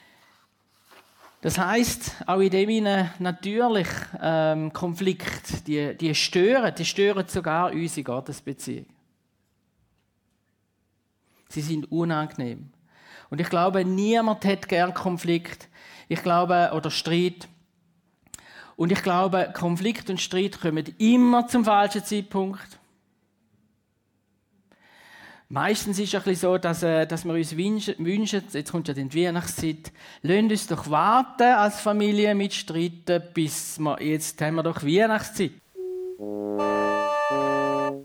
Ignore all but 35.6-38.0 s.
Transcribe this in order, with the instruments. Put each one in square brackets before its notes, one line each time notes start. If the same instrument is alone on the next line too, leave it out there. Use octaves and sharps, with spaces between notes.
[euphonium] F#4
G#2
[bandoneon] D5 A5
[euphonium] C#3